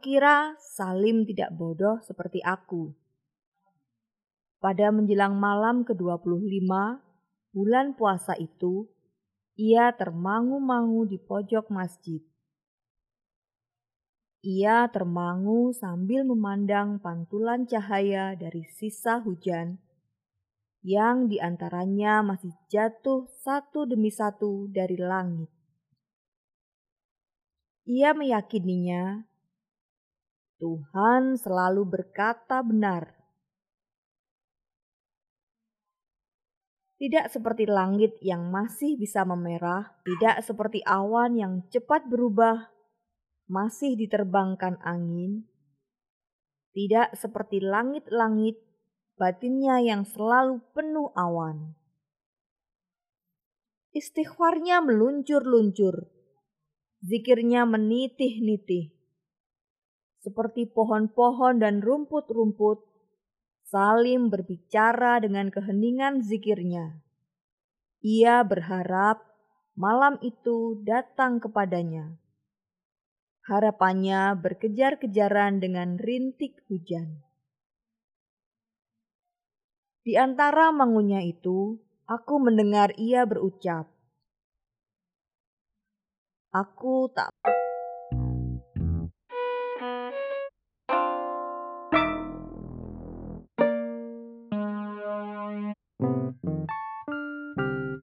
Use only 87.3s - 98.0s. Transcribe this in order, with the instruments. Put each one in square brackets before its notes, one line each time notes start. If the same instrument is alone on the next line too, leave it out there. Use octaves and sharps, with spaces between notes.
[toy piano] B4 F5 G5
[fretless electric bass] B1
F1 E2
[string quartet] B4
B3
C#5
[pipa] C4 D4 F4
[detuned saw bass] E1 [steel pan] D#4 E5 D6
[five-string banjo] A#3 D5
[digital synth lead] G#3
[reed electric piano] A2 C3 B3
F2 D#3
A5 C#6
D4 F6
C2 D3 C4 G4 F6